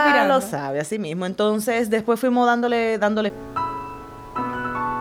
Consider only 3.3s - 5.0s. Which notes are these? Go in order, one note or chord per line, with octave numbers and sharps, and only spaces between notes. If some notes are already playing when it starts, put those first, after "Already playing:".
Already playing: B2 A3 C#4
B5 E6
B2 B3 B5 E6
F#6
E6
A5 C#6